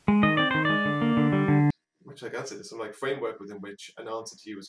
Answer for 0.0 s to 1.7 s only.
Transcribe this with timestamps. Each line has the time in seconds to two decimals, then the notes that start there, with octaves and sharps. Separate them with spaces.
0.08 G#3
0.23 D#3 D#5
0.37 C4 D5
0.51 D#3 C5
0.65 G#3 D5
0.85 D3
1.01 A#3
1.17 D3
1.32 G3
1.48 D3